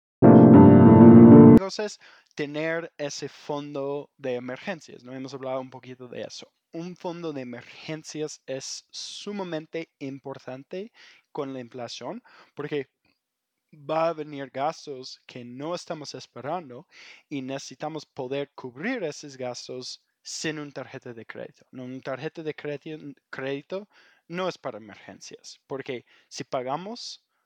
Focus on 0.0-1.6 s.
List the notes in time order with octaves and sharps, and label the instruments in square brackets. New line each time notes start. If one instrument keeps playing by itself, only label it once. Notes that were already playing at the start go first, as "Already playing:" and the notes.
[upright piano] A2 [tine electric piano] C3 F3 A#3 D4
[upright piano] G2
A2
A#2
A#2
D3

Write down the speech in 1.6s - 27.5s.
cosa es tener ese fondo de emergencias. No hemos hablado un poquito de eso. Un fondo de emergencias es sumamente importante con la inflación porque va a venir gastos que no estamos esperando y necesitamos poder cubrir esos gastos sin una tarjeta de crédito. Una tarjeta de crédito no es para emergencias, porque si pagamos